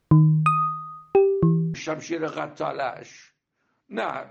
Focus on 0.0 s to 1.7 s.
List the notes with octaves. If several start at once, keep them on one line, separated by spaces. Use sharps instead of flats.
D#3
D#6
G4
E3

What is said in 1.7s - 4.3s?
شمشیر قتالش. نه